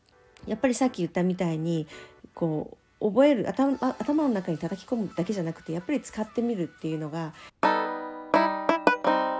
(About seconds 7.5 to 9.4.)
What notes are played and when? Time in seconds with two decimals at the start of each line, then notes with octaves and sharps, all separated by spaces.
7.63 G3 B3 D#4 A4
8.34 G3 D#4 E4
8.69 E4
8.87 B4
9.04 G3 C4 D#4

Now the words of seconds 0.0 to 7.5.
やっぱりさっき言ったみたいにこう覚える頭頭の中に叩き込むだけじゃなくてやっぱり使ってみるっていうのが